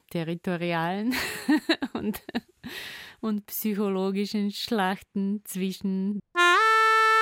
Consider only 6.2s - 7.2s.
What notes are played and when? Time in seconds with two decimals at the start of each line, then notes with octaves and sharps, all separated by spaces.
6.37 F4
6.59 A4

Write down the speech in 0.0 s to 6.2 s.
territorialen und, und psychologischen Schlachten zwischen